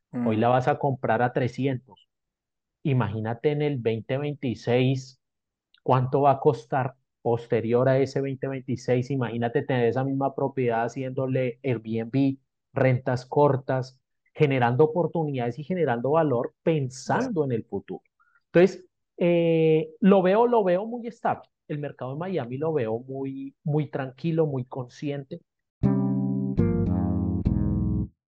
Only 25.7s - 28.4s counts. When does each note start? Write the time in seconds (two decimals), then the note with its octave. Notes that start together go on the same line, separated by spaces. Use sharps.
25.83 C3 G3 C#4
26.57 G#1 G2 F3 A#3
26.86 F2 G#2
27.45 B1 E2 G#2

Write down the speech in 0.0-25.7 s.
hoy la vas a comprar a 300. Imagínate en el 2026 cuánto va a costar posterior a ese 2026. Imagínate tener esa misma propiedad haciéndole Airbnb, rentas cortas, generando oportunidades y generando valor pensando en el futuro. Entonces, eh, lo veo, lo veo muy estable. El mercado de Miami lo veo muy, muy tranquilo, muy consciente.